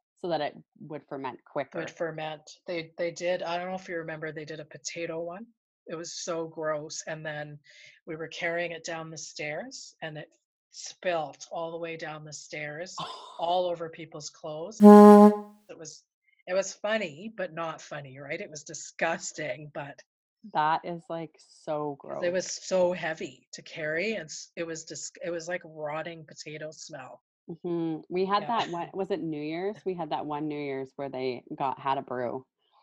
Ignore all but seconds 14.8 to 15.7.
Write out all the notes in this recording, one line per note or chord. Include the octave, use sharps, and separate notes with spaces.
G#3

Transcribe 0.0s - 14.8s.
so that it would ferment quicker. Would ferment. They they did. I don't know if you remember. They did a potato one. It was so gross. And then we were carrying it down the stairs, and it spilt all the way down the stairs, all over people's clothes.